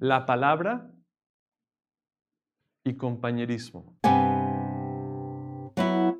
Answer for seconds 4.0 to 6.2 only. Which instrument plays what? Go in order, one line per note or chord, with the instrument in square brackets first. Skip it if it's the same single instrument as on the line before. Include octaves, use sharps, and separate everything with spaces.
[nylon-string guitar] G2 C3 B3 G4 G#5
F#3 B3 E4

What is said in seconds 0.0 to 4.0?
la palabra y compañerismo.